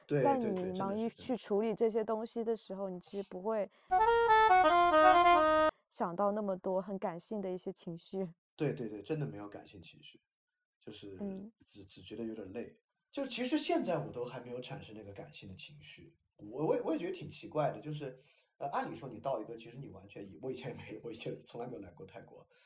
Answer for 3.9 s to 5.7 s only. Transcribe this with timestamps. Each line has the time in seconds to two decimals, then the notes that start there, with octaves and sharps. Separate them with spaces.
3.91 F#4
3.99 A4
4.06 A#4
4.28 A4
4.49 F#4
4.64 D#4
4.70 F4
4.92 D#4
5.04 F#4
5.13 F4
5.24 F4
5.34 D#4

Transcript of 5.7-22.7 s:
想到那么多很感性的一些情绪。对对对，真的没有感性情绪，就是嗯只只觉得有点累。就其实现在我都还没有产生那个感性的情绪，我我也我也觉得挺奇怪的，就是呃，按理说你到一个其实你完全以我以前也没 我以前从来没有来过泰国，